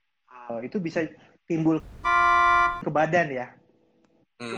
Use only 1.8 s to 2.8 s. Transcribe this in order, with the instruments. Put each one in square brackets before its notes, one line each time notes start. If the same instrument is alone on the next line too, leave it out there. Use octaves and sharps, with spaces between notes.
[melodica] F4 B5 D6